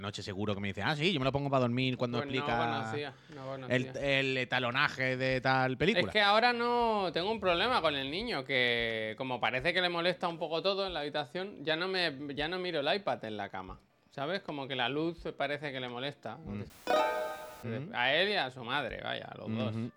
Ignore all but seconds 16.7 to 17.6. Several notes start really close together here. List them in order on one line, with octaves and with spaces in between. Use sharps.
B4 F#5 D#5 G5 A4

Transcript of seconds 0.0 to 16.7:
noche seguro que me dice, ah, sí, yo me lo pongo para dormir cuando Pues no explica conocía, no conocía. el, el etalonaje de tal película. Es que ahora no tengo un problema con el niño que como parece que le molesta un poco todo en la habitación, ya no me ya no miro el iPad en la cama. ¿Sabes? Como que la luz parece que le molesta.